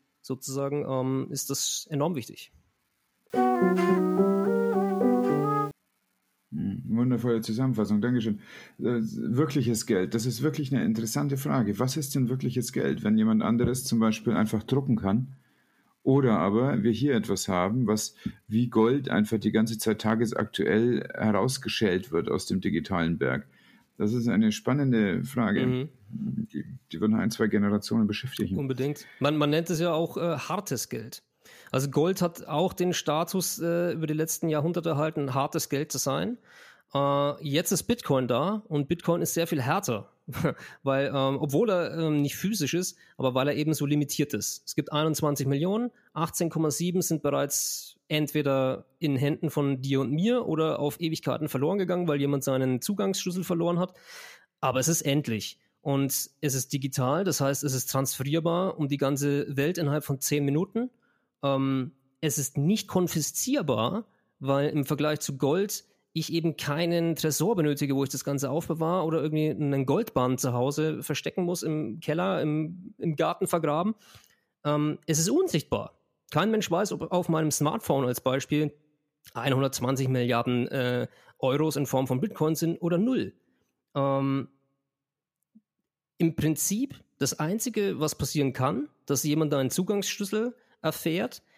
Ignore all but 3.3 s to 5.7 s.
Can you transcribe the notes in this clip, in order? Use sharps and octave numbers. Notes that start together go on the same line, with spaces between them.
B3 F#4
F4
F#3
F4
F#3
D#4
G3 E4
G3 A#4
G3 F#4
G4
F#4
B3 G4
F#4
G4
D3
G#4